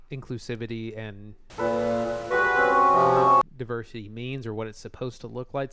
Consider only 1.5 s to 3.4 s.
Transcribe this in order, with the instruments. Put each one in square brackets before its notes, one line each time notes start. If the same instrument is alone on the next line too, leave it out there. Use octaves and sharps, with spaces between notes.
[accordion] A#2 [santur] A4 B4
[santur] G3 G#3 F#4 [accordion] B4
[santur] C4 C#4
[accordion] C3 F3 [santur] D#5
[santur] E5 C#6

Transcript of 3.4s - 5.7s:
diversity means or what it's supposed to look like.